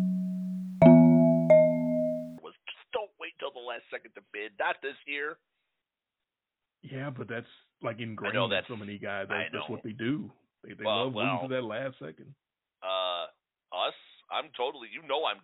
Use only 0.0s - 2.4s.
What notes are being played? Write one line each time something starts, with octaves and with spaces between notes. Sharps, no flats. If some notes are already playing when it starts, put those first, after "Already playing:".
Already playing: F#3
E3 B3 E5
D#5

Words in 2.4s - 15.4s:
was just don't wait till the last second to bid. Not this year. Yeah, but that's like ingrained I know in so many guys. I That's, that's what they do. They they Well, love waiting well. to that last second. Uh, us, I'm totally. You know, I'm